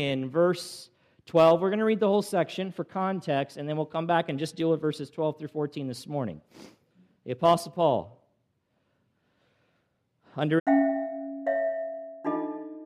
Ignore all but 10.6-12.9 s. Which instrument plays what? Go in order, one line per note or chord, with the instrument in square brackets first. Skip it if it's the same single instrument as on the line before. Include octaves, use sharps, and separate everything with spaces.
[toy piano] C#4 E5 F5 G5
C#5 E5 F5
D4 D#4 F4 A4 D#5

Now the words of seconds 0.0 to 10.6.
in verse 12, we're going to read the whole section for context, and then we'll come back and just deal with verses 12 through 14 this morning. The Apostle Paul under